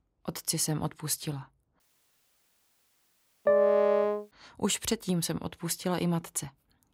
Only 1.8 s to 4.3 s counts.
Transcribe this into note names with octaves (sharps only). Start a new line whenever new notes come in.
G#3 D5